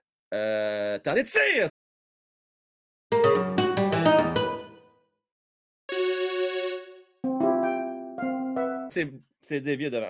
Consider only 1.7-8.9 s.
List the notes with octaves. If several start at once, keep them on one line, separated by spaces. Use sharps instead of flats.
A#3
C#3
F#2
F#4
G3
E3
D#4
E2
B4
F#4 C#5
C4
E4 F4 G4
G5
C4 F5
B4 E5 F#5